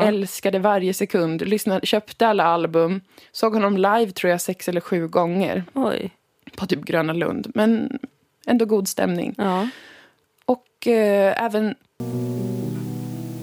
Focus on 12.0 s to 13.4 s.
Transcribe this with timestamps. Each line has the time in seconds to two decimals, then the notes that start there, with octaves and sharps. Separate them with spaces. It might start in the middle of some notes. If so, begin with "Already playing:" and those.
Already playing: B2 F#3 A#3
12.13 B2
12.37 G3
12.62 D#3
12.86 B3
13.12 E4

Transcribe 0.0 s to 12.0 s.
Älskade varje sekund, lyssnade, köpte alla album. Såg honom live tror jag sex eller sju gånger Oj. på typ Gröna Lund. Men ändå god stämning. Ja. Och eh, även